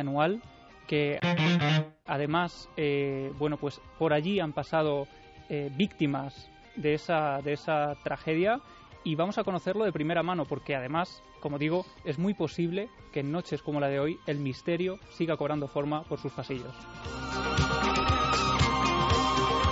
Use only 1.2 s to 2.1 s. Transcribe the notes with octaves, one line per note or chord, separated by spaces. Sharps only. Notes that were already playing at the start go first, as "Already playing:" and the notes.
F3
D#3
F3
D3
D#3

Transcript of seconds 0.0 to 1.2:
Anual, que